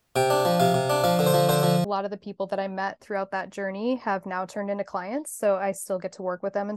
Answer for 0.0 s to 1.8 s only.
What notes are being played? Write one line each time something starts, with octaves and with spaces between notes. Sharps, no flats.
C3 G5
D4
F3
C3 F5
C3
D4
F3 F5
D3
C5
F3
D3 C5
F3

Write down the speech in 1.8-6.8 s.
lot of the people that I met throughout that journey have now turned into clients. So I still get to work with them in